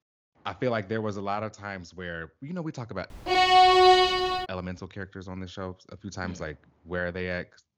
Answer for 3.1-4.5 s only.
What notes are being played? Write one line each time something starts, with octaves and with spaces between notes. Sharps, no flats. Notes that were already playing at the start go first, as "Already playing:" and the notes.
F#4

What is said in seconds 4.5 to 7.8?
elemental characters on the show a few times, yeah. like where are they at?